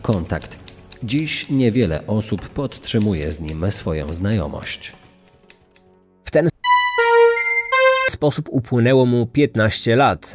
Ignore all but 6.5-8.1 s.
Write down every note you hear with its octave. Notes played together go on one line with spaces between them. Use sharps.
B5
A#4
C7
C5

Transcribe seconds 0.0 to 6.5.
kontakt. Dziś niewiele osób podtrzymuje z nim swoją znajomość. W ten